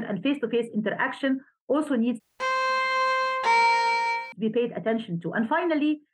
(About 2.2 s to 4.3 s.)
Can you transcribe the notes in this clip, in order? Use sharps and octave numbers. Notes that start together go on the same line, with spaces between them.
C5
A#4